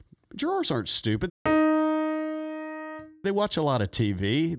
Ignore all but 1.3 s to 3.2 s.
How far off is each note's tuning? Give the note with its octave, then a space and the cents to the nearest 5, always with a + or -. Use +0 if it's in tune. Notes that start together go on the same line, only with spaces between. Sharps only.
D#4 +0